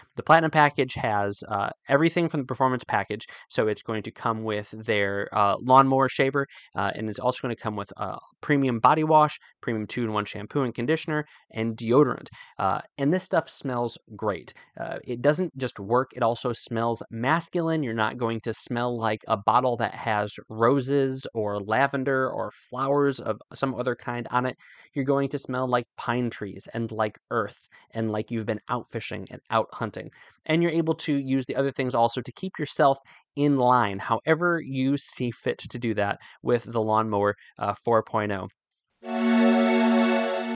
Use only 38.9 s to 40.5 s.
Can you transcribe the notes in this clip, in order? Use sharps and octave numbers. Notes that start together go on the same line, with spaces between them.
A#3 F#4 C#5 E5 F#5 A5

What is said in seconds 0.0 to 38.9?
The Platinum package has uh, everything from the performance package, so it's going to come with their uh, lawnmower shaver, uh, and it's also going to come with a premium body wash, premium two in one shampoo and conditioner, and deodorant. Uh, and this stuff smells great. Uh, it doesn't just work; it also smells masculine. You're not going to smell like a bottle that has roses or lavender or flowers of some other kind on it. You're going to smell like pine trees and like earth and like you've been out fishing and out hunting. And you're able to use the other things also to keep yourself in line, however you see fit to do that with the Lawnmower uh, 4.0.